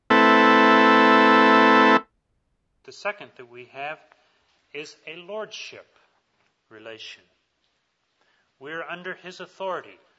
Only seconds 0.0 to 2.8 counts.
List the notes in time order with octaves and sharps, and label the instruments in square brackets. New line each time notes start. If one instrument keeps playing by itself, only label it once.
[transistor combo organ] A3 C4 E4 A4 B4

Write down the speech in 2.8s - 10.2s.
The second that we have is a lordship relation. We're under His authority,